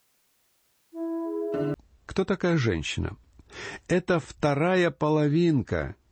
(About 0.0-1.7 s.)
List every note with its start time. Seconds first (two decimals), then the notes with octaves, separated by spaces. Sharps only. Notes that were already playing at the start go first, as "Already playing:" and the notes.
0.93 E4
1.25 G#4
1.52 D3 E4